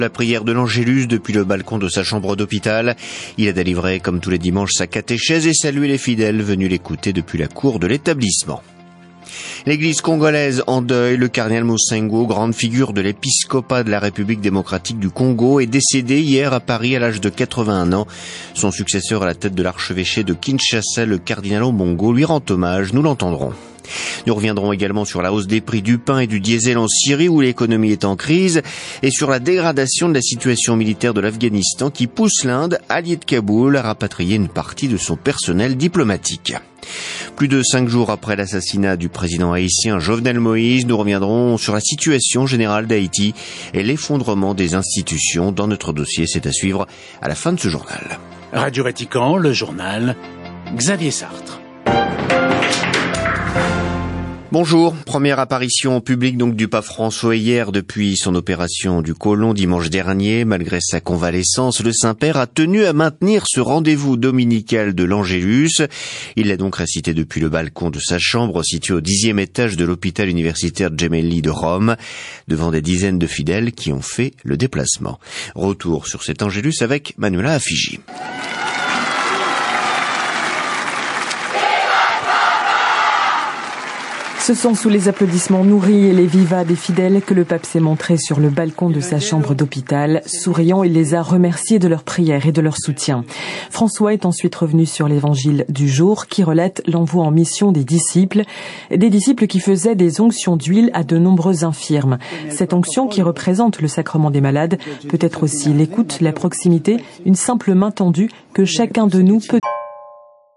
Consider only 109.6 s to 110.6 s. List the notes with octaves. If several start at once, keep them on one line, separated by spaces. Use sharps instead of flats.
C#5 D5 F5 G#5 A#5 C6